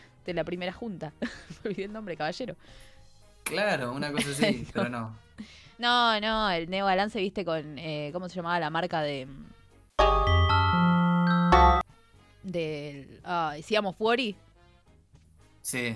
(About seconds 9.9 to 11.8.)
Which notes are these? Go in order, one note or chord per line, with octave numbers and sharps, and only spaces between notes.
G1 G4 G#4 D#5 C#6 D#6
F2 B6 G7
F#2 A5 E6 F6
F3
E6 G6
C2 F3 F#4 A4 D6 D#6 B6